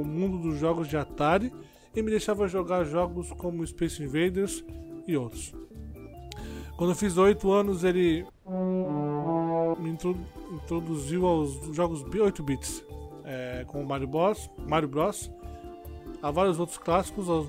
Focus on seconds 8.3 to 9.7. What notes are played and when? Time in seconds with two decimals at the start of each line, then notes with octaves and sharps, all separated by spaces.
8.47 F#3
8.84 D3
9.21 E3